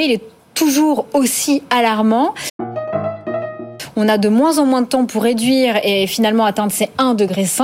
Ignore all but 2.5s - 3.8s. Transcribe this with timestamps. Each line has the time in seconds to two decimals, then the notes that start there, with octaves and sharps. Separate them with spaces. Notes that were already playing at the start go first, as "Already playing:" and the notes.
2.59 A#2 F#5
2.76 D#5
2.87 D#5
2.93 G#2 D#3 E5
3.04 E5
3.27 A#2 D#5
3.34 E5
3.42 D#5
3.59 A#2